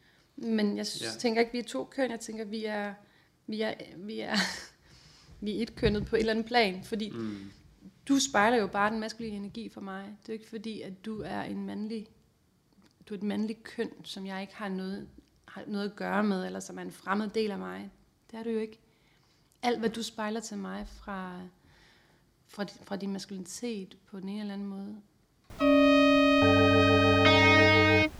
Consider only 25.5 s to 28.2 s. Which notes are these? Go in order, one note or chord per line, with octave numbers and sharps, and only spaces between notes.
C#4 D5 D#5
G2 A4 G5
D#4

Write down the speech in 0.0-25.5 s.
Men jeg ja. tænker ikke, vi er to køn. Jeg tænker, at vi er, vi er, vi er, vi er et kønnet på et eller andet plan. Fordi Mm. du spejler jo bare den maskuline energi for mig. Det er jo ikke fordi, at du er en mandlig, du er et mandligt køn, som jeg ikke har noget, har noget at gøre med, eller som er en fremmed del af mig. Det er du jo ikke. Alt, hvad du spejler til mig fra, fra, fra din maskulinitet på den ene eller anden måde,